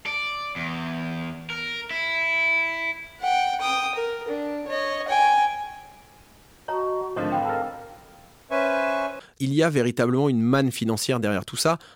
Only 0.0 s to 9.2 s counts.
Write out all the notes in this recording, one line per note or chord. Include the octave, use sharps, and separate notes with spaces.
D5
E2
A#4
E4
F#5 G5
G5 D#6
A#4
D4
C#5 D#5
G5 G#5
F#4 C#5 D#5 A5 A#5
G#1 D3 F3 G#3 C#5 D#5 A5
F5 G5 B5
A4 A#4
C#4 B4 C5 E5 G#5 C#6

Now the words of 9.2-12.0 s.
Il y a véritablement une manne financière derrière tout ça.